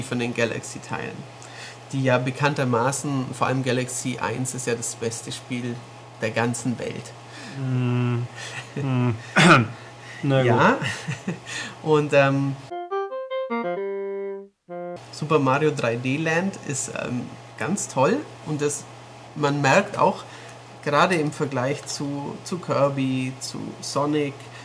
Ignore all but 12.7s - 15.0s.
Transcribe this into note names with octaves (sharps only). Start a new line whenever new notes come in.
F4
G4
C5
C5
A#3
F3
G3
F3